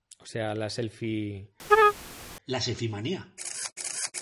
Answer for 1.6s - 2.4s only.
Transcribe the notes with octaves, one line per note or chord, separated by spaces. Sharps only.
G#4
A4
G#4